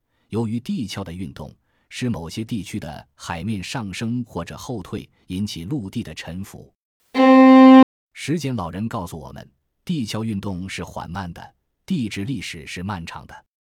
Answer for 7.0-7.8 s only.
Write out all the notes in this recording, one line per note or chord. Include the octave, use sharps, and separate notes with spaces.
C4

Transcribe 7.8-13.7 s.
时间老人告诉我们。地壳运动是缓慢的，地质历史是漫长的。